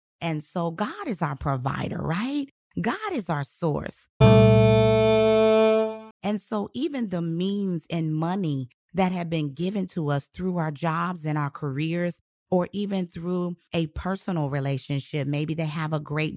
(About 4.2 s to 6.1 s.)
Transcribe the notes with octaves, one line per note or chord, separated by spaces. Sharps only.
C2 A#2 G3 A3